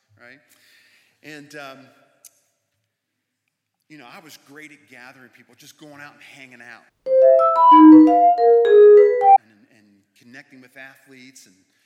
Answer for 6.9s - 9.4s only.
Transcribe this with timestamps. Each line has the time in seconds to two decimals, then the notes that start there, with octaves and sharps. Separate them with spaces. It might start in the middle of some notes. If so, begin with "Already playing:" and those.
7.06 C5
7.22 E5
7.39 E6
7.56 B5
7.71 D#4
7.92 B4
8.07 F5
8.38 A#4
8.65 G#4
8.97 B4
9.21 G5